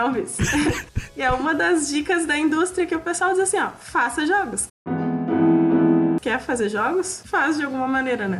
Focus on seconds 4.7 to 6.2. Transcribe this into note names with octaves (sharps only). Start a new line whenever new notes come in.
F2 E3 G#3 B3 E4
F2 E3 G#3 B3 E4
F2 E3 G#3 B3 E4